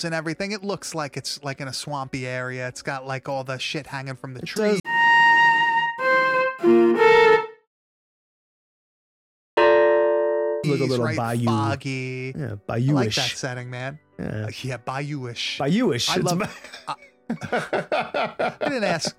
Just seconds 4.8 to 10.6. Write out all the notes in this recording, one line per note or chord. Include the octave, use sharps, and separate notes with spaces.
A#5
C5
A#3 F4
A4 A#4
F4 A4 D5 A#5 G6 A#6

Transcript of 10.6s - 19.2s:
It trees. does look a little right? bayou. Foggy. Yeah, I like that setting, man. Yeah. Uh, yeah, bayou-ish. Bayou-ish. I love. I didn't ask.